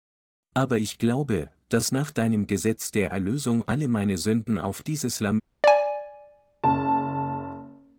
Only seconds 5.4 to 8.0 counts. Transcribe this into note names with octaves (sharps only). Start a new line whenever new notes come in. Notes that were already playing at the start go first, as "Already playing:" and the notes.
D5 G#5
F#1 A5